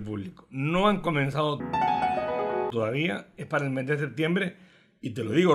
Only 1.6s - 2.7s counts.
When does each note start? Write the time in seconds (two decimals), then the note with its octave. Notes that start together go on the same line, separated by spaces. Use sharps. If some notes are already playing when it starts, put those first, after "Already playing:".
Already playing: E2 C#3 F#3 B3
1.73 A5
1.81 F#5
1.88 G#5
2.02 F#5
2.17 D#5
2.28 B4
2.39 G#4
2.49 F#4